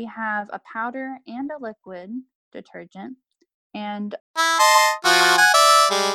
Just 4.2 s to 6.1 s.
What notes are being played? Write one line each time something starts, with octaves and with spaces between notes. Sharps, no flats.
E4
D#5 A5 C6
F3 F4 F#4
F#5 G#5
D5 E5
G3 G#3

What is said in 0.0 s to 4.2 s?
have a powder and a liquid detergent, and